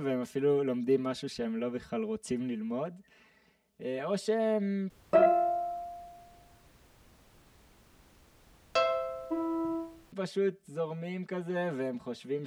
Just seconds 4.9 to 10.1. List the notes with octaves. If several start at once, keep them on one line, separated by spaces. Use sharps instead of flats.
F4 E5
C5 E5
E4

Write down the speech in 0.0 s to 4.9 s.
והם אפילו לומדים משהו שהם לא בכלל רוצים ללמוד, אה, או שהם